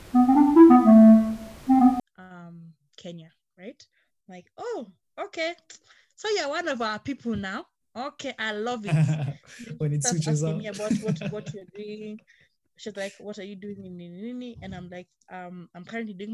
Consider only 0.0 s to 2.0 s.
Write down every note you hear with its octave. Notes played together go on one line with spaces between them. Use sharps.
B3
C4
D4
E4
B3
A3
C4
B3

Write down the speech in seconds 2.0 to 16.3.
um, Kenya, right? Like, oh, okay. So you're one of our people now. Okay, I love it when it switches asking up. me about what what you're doing. She's like, "What are you doing in Nini?" And I'm like, "Um, I'm currently doing